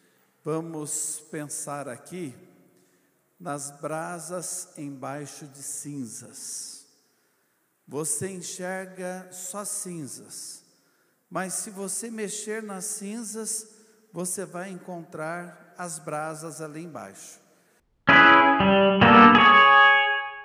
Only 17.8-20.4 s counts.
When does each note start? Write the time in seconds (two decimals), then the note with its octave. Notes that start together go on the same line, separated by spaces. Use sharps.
18.09 C#4 E4 G#4 B4
18.60 G3
19.01 G3 A#3 B3 D4 A4
19.35 G#4 C#5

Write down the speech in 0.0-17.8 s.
Vamos pensar aqui nas brasas embaixo de cinzas. Você enxerga só cinzas, mas se você mexer nas cinzas, você vai encontrar as brasas ali embaixo.